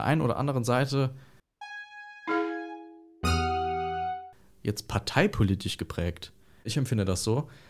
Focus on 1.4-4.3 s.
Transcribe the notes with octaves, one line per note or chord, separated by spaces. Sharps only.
G#5
E4 G#4 F5
E2 G4 F#5 D#6 F6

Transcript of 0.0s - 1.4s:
einen oder anderen Seite